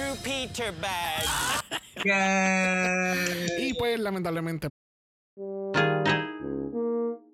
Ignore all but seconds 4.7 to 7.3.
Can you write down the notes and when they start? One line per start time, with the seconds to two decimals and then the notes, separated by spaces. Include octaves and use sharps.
5.39 G3
5.74 D#3 F4 G#4
6.05 D#4 E4 G#4
6.41 C#2
6.73 A#3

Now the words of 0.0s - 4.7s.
repeater badge. Que- Y pues, lamentablemente,